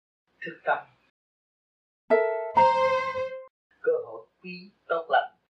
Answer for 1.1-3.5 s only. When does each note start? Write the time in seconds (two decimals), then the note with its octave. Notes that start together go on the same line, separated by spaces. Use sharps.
2.10 A4 A#4 E5
2.57 C5 A#5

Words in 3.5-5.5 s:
cơ hội quý, tốt lành.